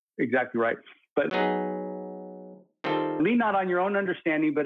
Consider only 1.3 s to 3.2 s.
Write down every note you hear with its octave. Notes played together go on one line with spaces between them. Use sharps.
F#3 B3 D#4 G#4
D#3 G3 C4 F4 A4